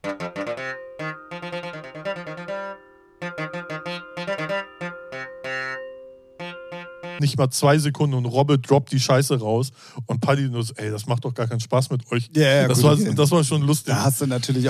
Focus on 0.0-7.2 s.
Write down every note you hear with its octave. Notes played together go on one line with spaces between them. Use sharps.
G2
F2
G2
A#2
C3
D#3
F3
F3
F3
F3
D#3
C3
D#3
G3
F3
D#3
F3
G3
F3
D#3
F3
D#3
F3
F3
G3
D#3
G3
F3
C3
C3
F3
F3
F3